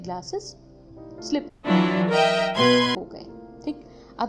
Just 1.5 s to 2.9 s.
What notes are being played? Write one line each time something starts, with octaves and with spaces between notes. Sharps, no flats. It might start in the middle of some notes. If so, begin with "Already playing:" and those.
E3 F#3 D4 E4 F4
A#4 D#5 E5 G5
B2 B4 C6 G#6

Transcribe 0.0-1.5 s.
ग्लासेस स्लिप